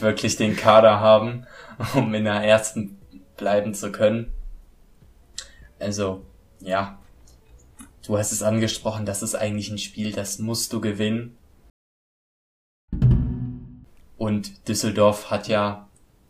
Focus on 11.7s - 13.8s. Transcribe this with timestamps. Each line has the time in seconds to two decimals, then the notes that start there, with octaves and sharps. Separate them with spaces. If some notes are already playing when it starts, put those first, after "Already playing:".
12.93 D4
13.02 B2
13.11 B3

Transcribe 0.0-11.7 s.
wirklich den Kader haben, um in der ersten bleiben zu können. Also, ja, du hast es angesprochen, das ist eigentlich ein Spiel, das musst du gewinnen.